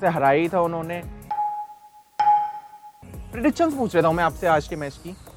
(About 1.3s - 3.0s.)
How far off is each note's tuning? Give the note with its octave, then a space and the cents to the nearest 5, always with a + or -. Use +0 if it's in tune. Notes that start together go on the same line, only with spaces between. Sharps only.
G#5 +10
G#5 +5